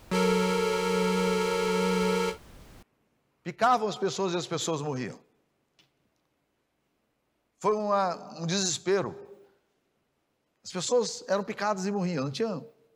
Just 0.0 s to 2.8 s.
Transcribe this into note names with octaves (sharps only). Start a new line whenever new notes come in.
F#3 A4 A#4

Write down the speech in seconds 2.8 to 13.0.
picavam as pessoas e as pessoas morriam. Foi uma, um desespero. As pessoas eram picadas e morriam, não tinha